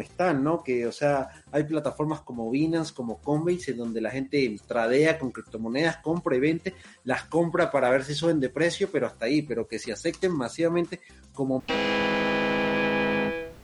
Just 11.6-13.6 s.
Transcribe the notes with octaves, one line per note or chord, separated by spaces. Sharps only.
E3 G#3 C4